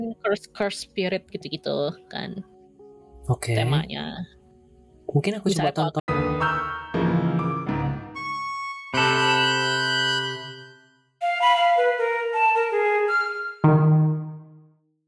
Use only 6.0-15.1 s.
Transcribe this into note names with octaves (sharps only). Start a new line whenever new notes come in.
D#2 D3 B4 D#6 B6
A#5 C#6 E6 F6 G6
G#2 C#3 E3 F3 G#3 A#3
D6
C#2 G#2
C#6
C3 A4 B5 F#6 G6
F5
B5
F5
B4
A#4
A5
A#4
G#4
F6
D#3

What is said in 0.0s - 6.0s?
curse curse spirit gitu-gitu kan Oke. temanya. Mungkin aku coba Misalnya kalau tonton.